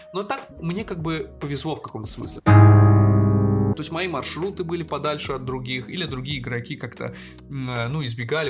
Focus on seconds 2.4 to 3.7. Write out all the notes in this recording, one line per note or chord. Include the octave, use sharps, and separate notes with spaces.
C2 G#2 G#3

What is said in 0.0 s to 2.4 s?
Но так мне как бы повезло в каком-то смысле.